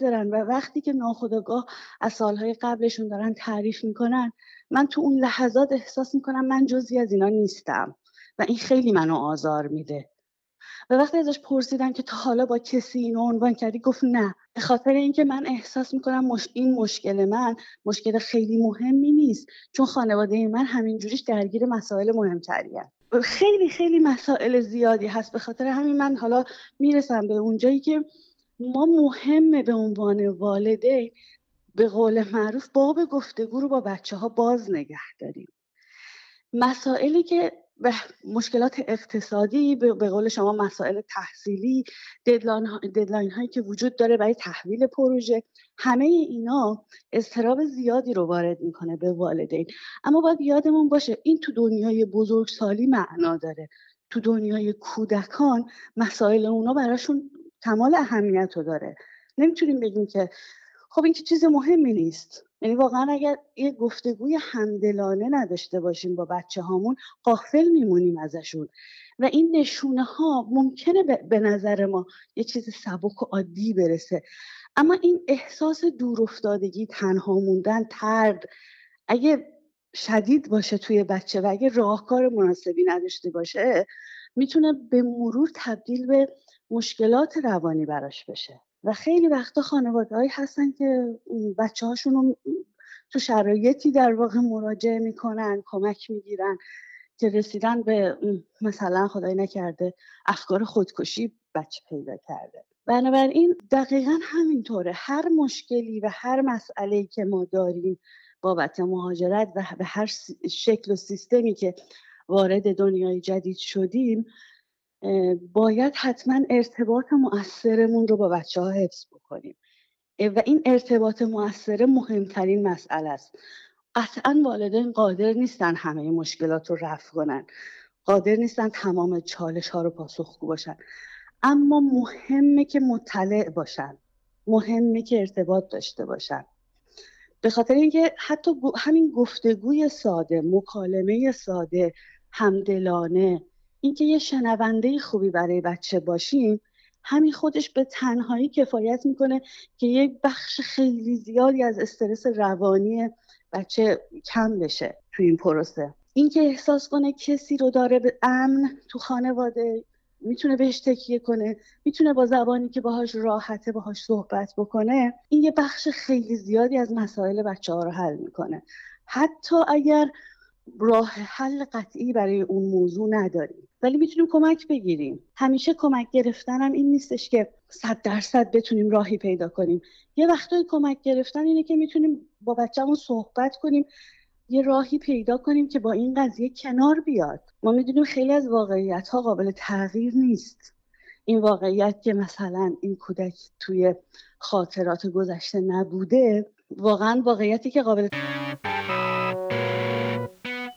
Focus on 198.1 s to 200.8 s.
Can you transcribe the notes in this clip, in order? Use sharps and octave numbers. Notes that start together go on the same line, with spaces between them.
C#3 D4
G2 G3 G#4 G5 A5
B1 F#3 B5 D#6 E6
A#2 G#3 A#3 B4
B3